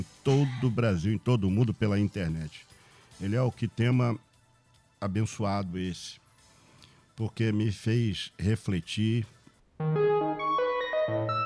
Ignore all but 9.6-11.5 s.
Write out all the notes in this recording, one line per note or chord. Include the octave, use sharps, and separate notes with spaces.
D#3
G#4
G#4
D#3
C#6
B4
A#6
D#5
A2
E6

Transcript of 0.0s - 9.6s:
em todo o Brasil, em todo o mundo pela internet. Eliel, que tema abençoado esse, porque me fez refletir,